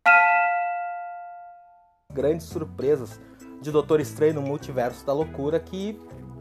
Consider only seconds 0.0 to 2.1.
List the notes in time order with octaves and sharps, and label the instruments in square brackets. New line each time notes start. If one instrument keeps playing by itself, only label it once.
[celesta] F5 A5 F6 B6 D#7 E7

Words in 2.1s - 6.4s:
grandes surpresas de Doutor Estranho no Multiverso da Loucura que